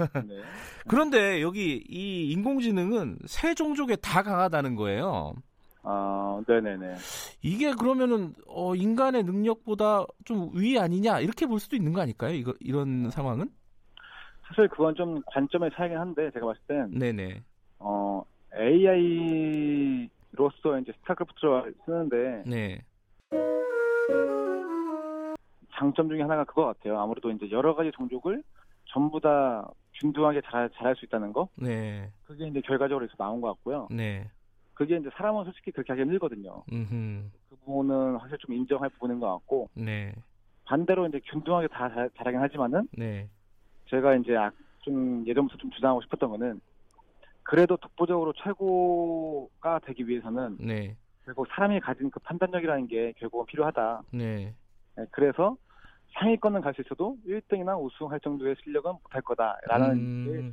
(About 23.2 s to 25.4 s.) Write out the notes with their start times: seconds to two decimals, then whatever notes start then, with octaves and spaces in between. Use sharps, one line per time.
23.31 D#4 B4 C#5
23.70 A#4
24.08 C#4 A#4
24.27 G#4
24.46 F#4
24.66 E4
24.84 E4
24.89 D#4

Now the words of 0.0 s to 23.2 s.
네. 그런데 여기 이 인공지능은 새 종족에 다 강하다는 거예요. 아, 네네네. 이게 그러면은 어, 인간의 능력보다 좀 위 아니냐 이렇게 볼 수도 있는 거 아닐까요? 이거 이런 상황은? 사실 그건 좀 관점의 차이긴 한데 제가 봤을 땐 네네. 어 AI로서 이제 스타크래프트를 쓰는데 네.